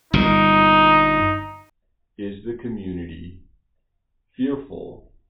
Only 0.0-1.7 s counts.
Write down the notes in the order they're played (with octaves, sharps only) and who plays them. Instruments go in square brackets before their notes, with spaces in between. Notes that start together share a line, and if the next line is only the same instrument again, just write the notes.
[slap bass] G1 A#2 [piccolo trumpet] D#4